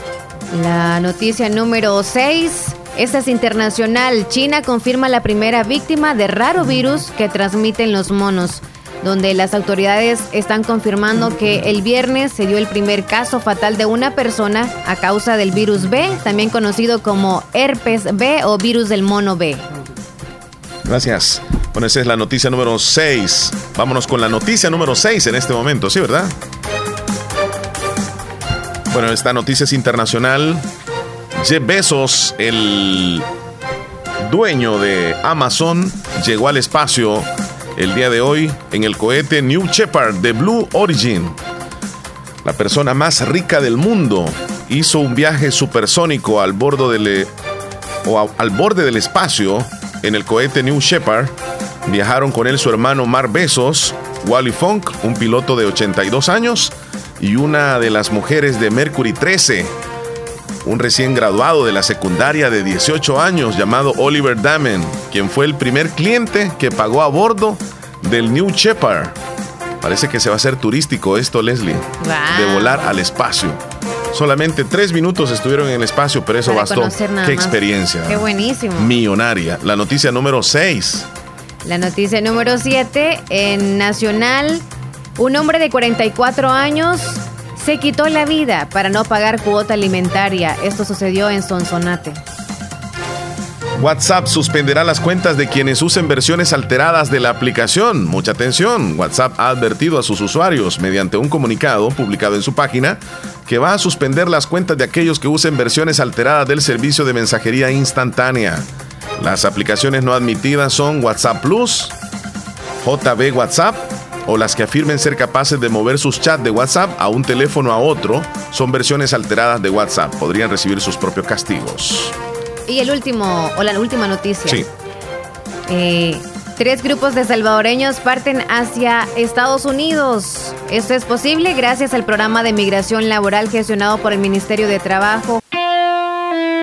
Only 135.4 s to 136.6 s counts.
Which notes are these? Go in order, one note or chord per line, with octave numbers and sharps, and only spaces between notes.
F4
E4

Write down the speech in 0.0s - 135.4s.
La noticia número 6. Esta es internacional. China confirma la primera víctima de raro virus que transmiten los monos donde las autoridades están confirmando que el viernes se dio el primer caso fatal de una persona a causa del virus B, también conocido como herpes B o virus del mono B. Gracias. Bueno, esa es la noticia número 6. Vámonos con la noticia número 6 en este momento, ¿sí, verdad? Bueno, esta noticia es internacional. Jeff Bezos, el dueño de Amazon, llegó al espacio el día de hoy en el cohete New Shepard de Blue Origin. La persona más rica del mundo hizo un viaje supersónico al, borde del, o al borde del espacio en el cohete New Shepard Viajaron con él su hermano Mar Besos, Wally Funk, un piloto de 82 años, y una de las mujeres de Mercury 13, un recién graduado de la secundaria de 18 años llamado Oliver Damen, quien fue el primer cliente que pagó a bordo del New Shepard. Parece que se va a hacer turístico esto, Leslie, de volar al espacio. Solamente tres minutos estuvieron en el espacio, pero eso bastó. Qué experiencia. Qué buenísimo. Millonaria. La noticia número 6. La noticia número 7, en Nacional, un hombre de 44 años se quitó la vida para no pagar cuota alimentaria. Esto sucedió en Sonsonate. WhatsApp suspenderá las cuentas de quienes usen versiones alteradas de la aplicación. Mucha atención. WhatsApp ha advertido a sus usuarios mediante un comunicado publicado en su página que va a suspender las cuentas de aquellos que usen versiones alteradas del servicio de mensajería instantánea. Las aplicaciones no admitidas son WhatsApp Plus, JB WhatsApp o las que afirmen ser capaces de mover sus chats de WhatsApp a un teléfono a otro son versiones alteradas de WhatsApp. Podrían recibir sus propios castigos. Y el último, o la última noticia. Sí. Eh, tres grupos de salvadoreños parten hacia Estados Unidos. Esto es posible gracias al programa de migración laboral gestionado por el Ministerio de Trabajo